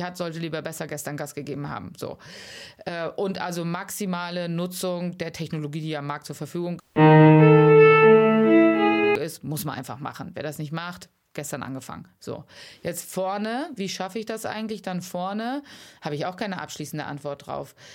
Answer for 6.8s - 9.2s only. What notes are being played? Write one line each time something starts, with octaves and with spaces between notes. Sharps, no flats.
D#3
A4
A4
A3
E4
G#4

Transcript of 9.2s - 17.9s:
ist, muss man einfach machen. Wer das nicht macht, gestern angefangen. So, jetzt vorne, wie schaffe ich das eigentlich? Dann vorne habe ich auch keine abschließende Antwort drauf.